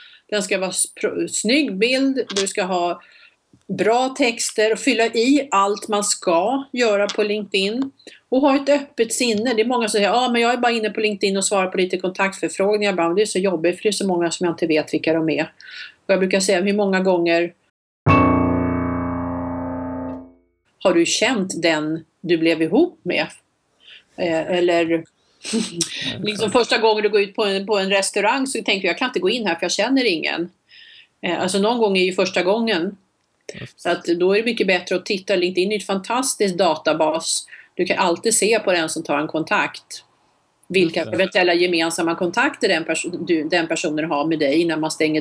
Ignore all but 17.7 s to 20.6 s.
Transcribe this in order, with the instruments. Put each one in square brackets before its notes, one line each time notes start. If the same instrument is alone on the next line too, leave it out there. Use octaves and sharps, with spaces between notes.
[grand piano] A#1 F2 C#6 E7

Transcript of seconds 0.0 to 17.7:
Den ska vara snygg bild, du ska ha bra texter och fylla i allt man ska göra på LinkedIn. Och ha ett öppet sinne. Det är många som säger att ah, jag är bara inne på LinkedIn och svarar på lite kontaktförfrågningar. Bara, det är så jobbigt för det är så många som jag inte vet vilka de är. Jag brukar säga hur många gånger